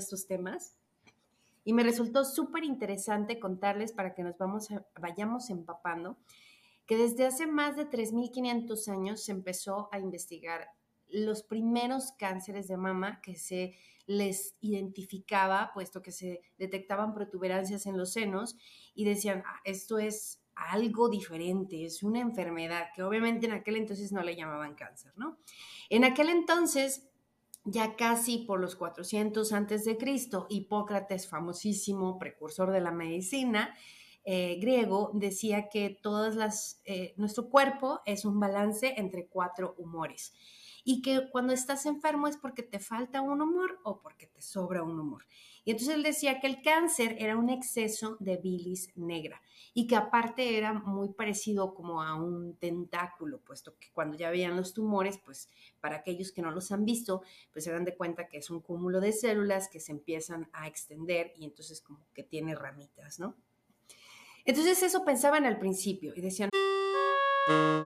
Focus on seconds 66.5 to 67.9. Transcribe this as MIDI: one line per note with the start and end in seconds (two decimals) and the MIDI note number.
66.53 67.12 67
66.95 67.83 73
67.48 67.78 51